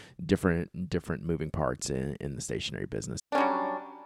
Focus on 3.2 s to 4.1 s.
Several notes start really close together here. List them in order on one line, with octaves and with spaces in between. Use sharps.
D4 C#4 G3 F#3